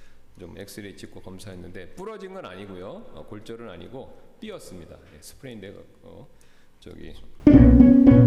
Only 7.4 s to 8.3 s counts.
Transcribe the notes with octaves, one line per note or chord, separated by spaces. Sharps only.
D4
B1 A#2 B3 C#4
B3 C#4
A#2 B3 C#4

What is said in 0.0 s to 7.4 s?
좀 엑스레이 찍고 검사했는데 부러진 건 아니고요, 어, 골절은 아니고 삐었습니다. 예, sprain 돼 갖고 저기